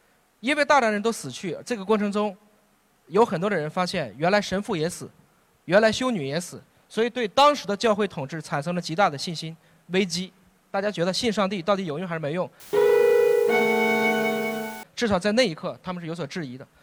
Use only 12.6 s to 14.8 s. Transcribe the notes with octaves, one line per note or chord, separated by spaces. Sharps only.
G#4 A#4 B4
A3 F#5